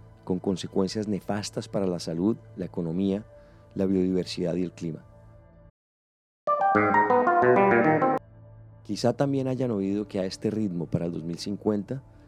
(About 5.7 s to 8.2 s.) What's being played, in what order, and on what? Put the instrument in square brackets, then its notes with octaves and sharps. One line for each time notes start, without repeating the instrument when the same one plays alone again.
[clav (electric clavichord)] D5
G5
G#2
A#5
B3
F4
B2
G3
A#2
D#3
C4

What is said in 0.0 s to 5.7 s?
con consecuencias nefastas para la salud, la economía, la biodiversidad y el clima.